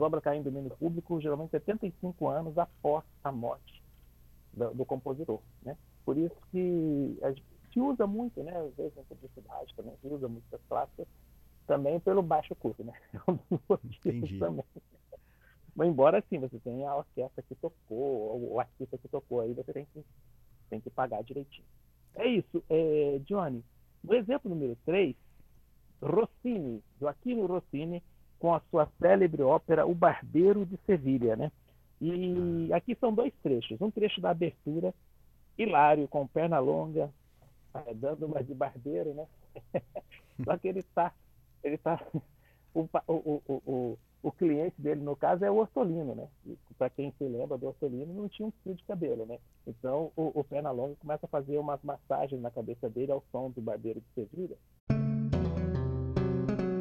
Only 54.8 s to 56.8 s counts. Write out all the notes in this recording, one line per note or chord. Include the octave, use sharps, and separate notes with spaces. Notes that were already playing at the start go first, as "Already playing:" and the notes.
C#3 A3
E2 F#3
E3
F#3
C3
C3 F#3
G#3
F#3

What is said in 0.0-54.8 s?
obras caem em domínio público geralmente 75 anos após a morte do, do compositor, né? Por isso que a gente se usa muito, né? Às vezes na publicidade também se usa músicas clássicas, também pelo baixo custo, né? Entendi. Também. Mas embora assim, você tenha a orquestra que tocou, ou o artista que tocou aí, você tem que, tem que pagar direitinho. É isso, é, Johnny. No exemplo número 3, Rossini, Joaquino Rossini, com a sua célebre ópera O Barbeiro de Sevilha, né? E aqui são dois trechos. Um trecho da abertura hilário, com perna longa, é, dando uma de barbeiro, né? Só que ele está. Ele tá, o, o, o, o, cliente dele, no caso, é o Ortolino, né? Para quem se lembra do Ortolino, não tinha um fio de cabelo, né? Então o, o perna longa começa a fazer umas massagens na cabeça dele ao som do barbeiro de Sevilha,